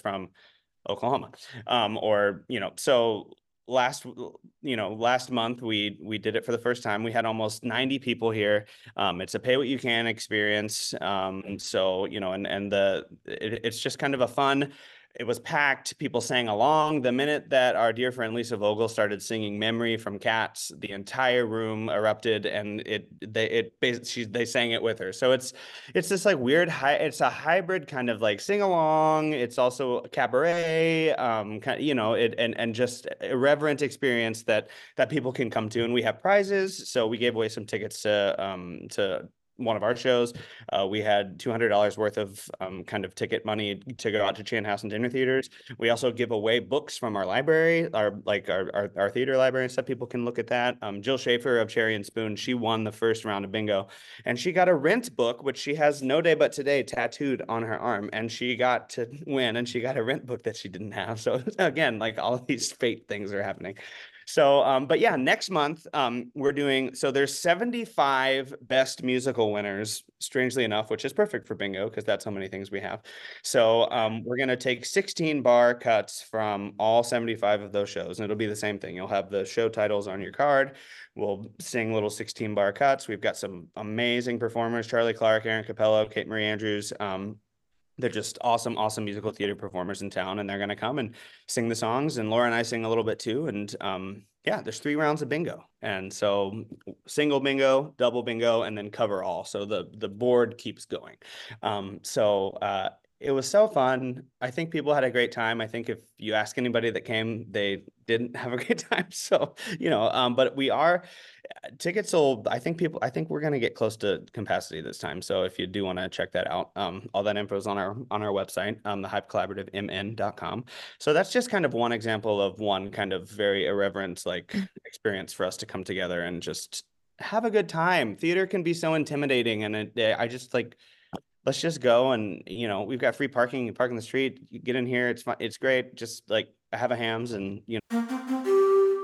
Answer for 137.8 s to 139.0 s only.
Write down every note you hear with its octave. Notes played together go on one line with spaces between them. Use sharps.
A#3
C4
C4
G4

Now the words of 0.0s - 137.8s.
from Oklahoma, um, or you know. So last you know last month we we did it for the first time. We had almost 90 people here. Um, it's a pay what you can experience. Um, so you know and and the it, it's just kind of a fun it was packed. People sang along. The minute that our dear friend Lisa Vogel started singing "Memory" from Cats, the entire room erupted, and it they it she they sang it with her. So it's it's this like weird high. It's a hybrid kind of like sing along. It's also cabaret, um, kind you know, it and and just irreverent experience that that people can come to. And we have prizes, so we gave away some tickets to um to one of our shows. Uh, we had two hundred dollars worth of um, kind of ticket money to go out to Chanhassen dinner theaters. We also give away books from our library, our like our our, our theater library and stuff. People can look at that. Um, Jill Schafer of Cherry and Spoon, she won the first round of bingo, and she got a rent book, which she has no day but today tattooed on her arm, and she got to win, and she got a rent book that she didn't have. So again, like all these fate things are happening. So, um, but yeah, next month um, we're doing. So there's 75 best musical winners. Strangely enough, which is perfect for bingo because that's how many things we have. So um, we're gonna take 16 bar cuts from all 75 of those shows, and it'll be the same thing. You'll have the show titles on your card. We'll sing little 16 bar cuts. We've got some amazing performers: Charlie Clark, Aaron Capello, Kate Marie Andrews. Um, they're just awesome, awesome musical theater performers in town, and they're going to come and sing the songs. And Laura and I sing a little bit too. And um, yeah, there's three rounds of bingo, and so single bingo, double bingo, and then cover all. So the the board keeps going. Um, so uh, it was so fun. I think people had a great time. I think if you ask anybody that came, they didn't have a great time. So, you know, um, but we are tickets sold. I think people, I think we're going to get close to capacity this time. So if you do want to check that out, um, all that info is on our, on our website, um, the Hive Collaborative mn.com. So that's just kind of one example of one kind of very irreverent, like experience for us to come together and just have a good time. Theater can be so intimidating. And it, I just like, let's just go and you know we've got free parking you park in the street you get in here it's fun it's great just like have a Hamm's and you